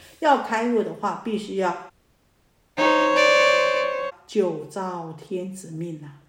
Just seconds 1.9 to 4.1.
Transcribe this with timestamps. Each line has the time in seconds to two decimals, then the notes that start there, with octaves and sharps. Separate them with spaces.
2.78 D#4 C5 C#5
3.16 D5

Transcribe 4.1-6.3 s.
九造天子命呐，